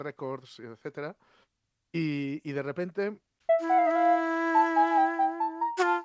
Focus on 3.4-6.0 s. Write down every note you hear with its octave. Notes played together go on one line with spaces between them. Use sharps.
E5
E4
F#5
F5
D#4 E5
E4 F5
A5
G#5
G#5
G5
G5
A5
A#5
F#4
F4 A5